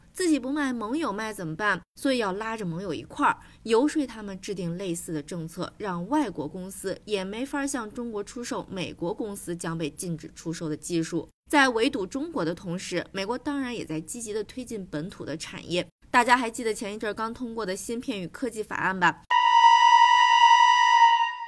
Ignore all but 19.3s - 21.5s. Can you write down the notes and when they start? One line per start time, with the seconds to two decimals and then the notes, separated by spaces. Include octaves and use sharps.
19.31 A#5 B5